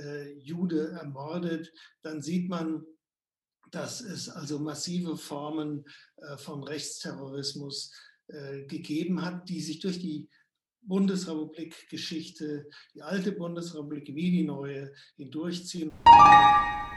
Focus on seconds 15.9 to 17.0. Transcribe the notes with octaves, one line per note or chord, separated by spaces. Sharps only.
A#5
G#5
D6
G#5
A#6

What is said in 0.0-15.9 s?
Jude ermordet, dann sieht man, dass es also massive Formen äh, von Rechtsterrorismus äh, gegeben hat, die sich durch die Bundesrepublik-Geschichte, die alte Bundesrepublik wie die neue hindurchziehen.